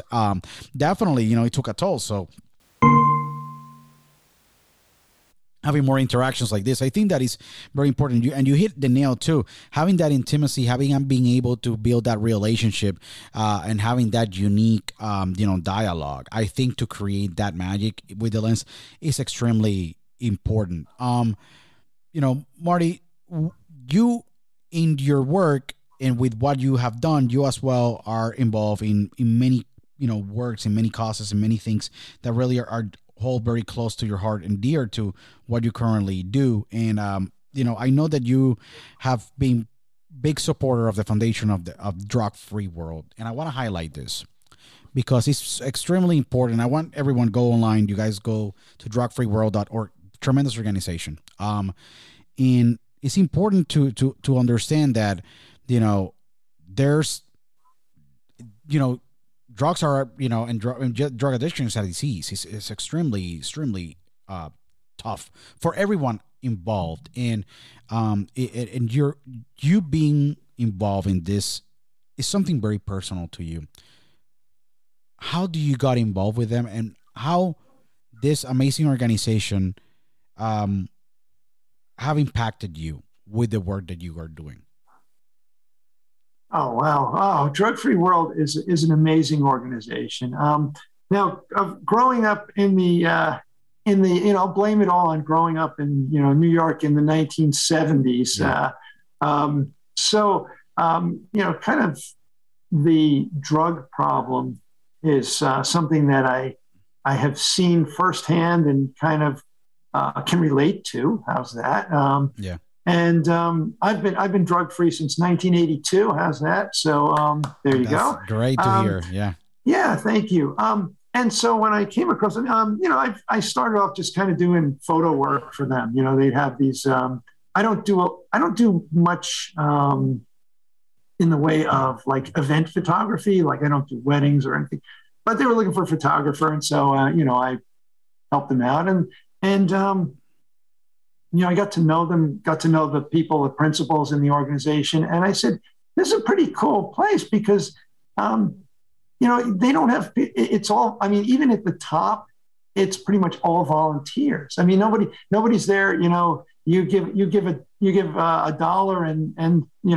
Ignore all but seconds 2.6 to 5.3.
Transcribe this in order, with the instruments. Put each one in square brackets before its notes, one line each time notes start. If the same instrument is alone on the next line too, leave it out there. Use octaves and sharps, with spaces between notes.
[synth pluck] D3 A#3 C6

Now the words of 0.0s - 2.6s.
Um, definitely, you know, it took a toll. So